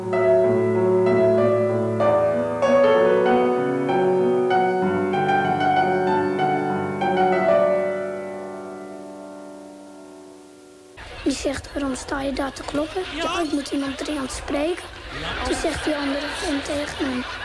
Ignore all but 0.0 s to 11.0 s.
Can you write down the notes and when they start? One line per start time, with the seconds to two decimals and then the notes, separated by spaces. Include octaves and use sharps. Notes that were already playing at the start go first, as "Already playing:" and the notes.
Already playing: A2 F#3
0.13 F#3 E5
0.44 A2
0.75 F#3
1.06 A2 E5
1.37 A2 D5
1.69 A2
2.00 E2 D5
2.32 B3
2.62 B3 C#5
2.84 A4
2.94 F#3
3.05 B4
3.26 B3 F#5
3.57 C#3
3.88 F#3 G5
4.19 B3
4.50 F#3 F#5
4.82 G2
5.13 D3 G5
5.28 G5
5.44 G2 F#5
5.60 F#5
5.76 F#3 F#5
6.07 G2 A5
6.38 D3 F#5
6.70 G2
7.01 F#3 G5
7.17 F#5
7.32 F#3 E5
7.48 D5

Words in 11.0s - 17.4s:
Die zegt, waarom sta je daar te kloppen? Ja, ik moet iemand dringend spreken. Toen zegt die andere vent tegen hem,